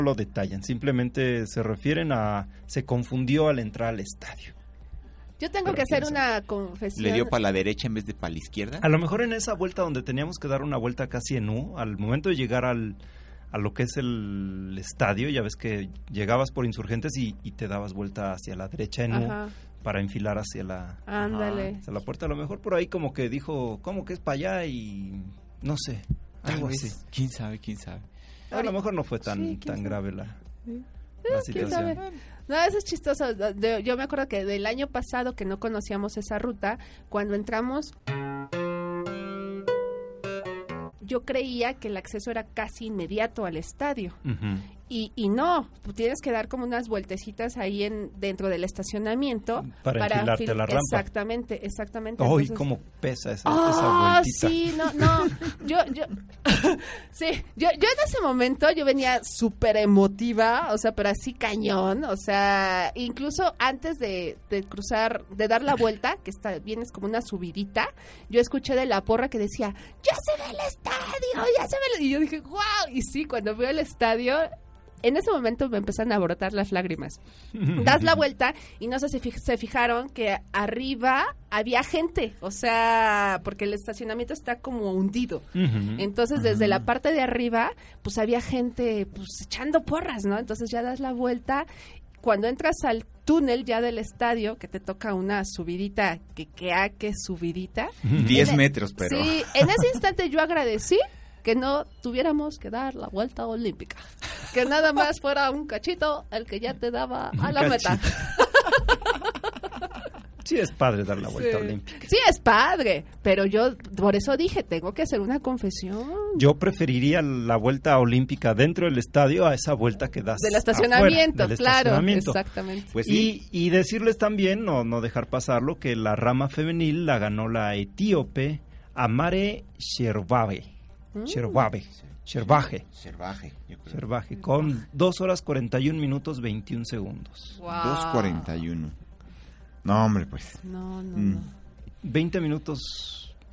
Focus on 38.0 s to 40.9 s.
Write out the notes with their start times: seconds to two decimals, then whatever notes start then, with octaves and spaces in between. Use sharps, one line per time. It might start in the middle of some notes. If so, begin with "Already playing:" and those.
38.07 C#3
38.53 F3
39.06 G3
39.68 B4
40.24 G3
40.45 F#3
40.69 E2